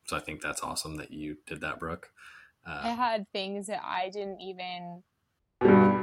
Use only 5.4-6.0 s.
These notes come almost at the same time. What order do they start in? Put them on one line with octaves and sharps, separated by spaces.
B2 G3 G2